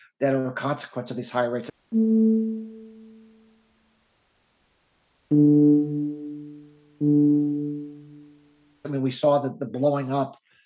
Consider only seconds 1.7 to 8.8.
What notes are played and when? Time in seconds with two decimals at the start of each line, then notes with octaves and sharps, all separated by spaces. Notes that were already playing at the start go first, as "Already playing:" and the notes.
1.93 A3
5.31 D3
7.01 D3